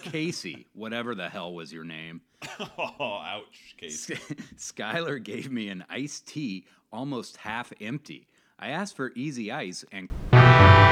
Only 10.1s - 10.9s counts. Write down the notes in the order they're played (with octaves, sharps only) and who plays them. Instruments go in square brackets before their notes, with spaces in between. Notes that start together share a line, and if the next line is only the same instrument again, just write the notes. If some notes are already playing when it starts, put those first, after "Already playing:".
[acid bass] B2 [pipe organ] E3 A3 G4
[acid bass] G2